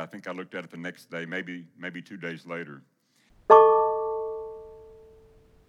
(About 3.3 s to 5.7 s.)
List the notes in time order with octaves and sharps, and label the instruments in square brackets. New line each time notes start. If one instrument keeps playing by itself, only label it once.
[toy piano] A4 D#5 A5 C#6 D6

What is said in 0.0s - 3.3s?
I think I looked at it the next day, maybe, maybe two days later.